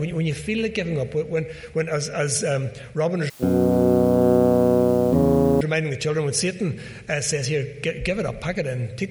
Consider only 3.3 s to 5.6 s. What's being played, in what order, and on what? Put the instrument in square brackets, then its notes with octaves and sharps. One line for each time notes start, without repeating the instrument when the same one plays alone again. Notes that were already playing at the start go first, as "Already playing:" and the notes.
[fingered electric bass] F#2 [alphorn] B2
[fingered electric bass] E2 [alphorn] C#3